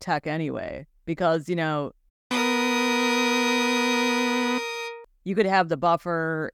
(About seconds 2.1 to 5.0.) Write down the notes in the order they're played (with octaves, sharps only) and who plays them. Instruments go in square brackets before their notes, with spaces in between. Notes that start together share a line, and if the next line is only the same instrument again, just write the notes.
[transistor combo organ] B3 [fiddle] A#4 D#6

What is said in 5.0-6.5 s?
you could have the buffer.